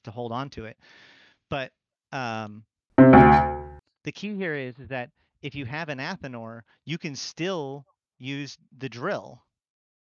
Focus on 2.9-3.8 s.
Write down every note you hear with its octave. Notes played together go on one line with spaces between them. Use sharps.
C3
D2